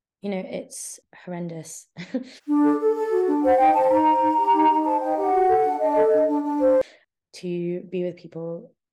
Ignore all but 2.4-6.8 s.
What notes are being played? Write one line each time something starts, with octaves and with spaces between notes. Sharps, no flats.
D4
A4
A4
A4
F#4
D4
C5 F#5
D#4 G5
C5 A5
D#4 A#5
C5
D#4
G4
D#4
D#4
C5 A5
D#4 G5
G4 F#5
F#4
A4
D4
D4 D#5
A4
D4
D4
D4
C5